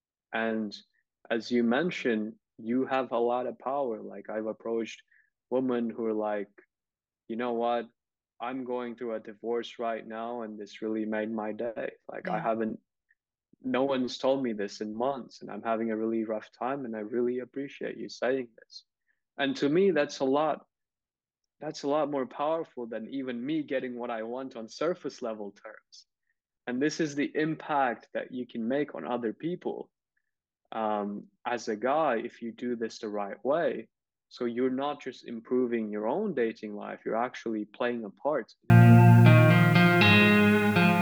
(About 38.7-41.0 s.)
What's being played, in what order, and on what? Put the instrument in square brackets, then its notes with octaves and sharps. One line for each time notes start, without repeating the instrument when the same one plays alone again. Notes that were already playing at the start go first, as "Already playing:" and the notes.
Already playing: [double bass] A#2 [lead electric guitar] F3
[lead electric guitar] D#3
F3
F3
[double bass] G#2 [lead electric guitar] G#3
[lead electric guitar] F3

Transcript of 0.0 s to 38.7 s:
And as you mentioned, you have a lot of power. Like I've approached women who are like, you know what? I'm going through a divorce right now and this really made my day. Like yeah. I haven't no one's told me this in months and I'm having a really rough time and I really appreciate you saying this. And to me that's a lot that's a lot more powerful than even me getting what I want on surface level terms. And this is the impact that you can make on other people. Um, as a guy, if you do this the right way, so you're not just improving your own dating life, you're actually playing a part in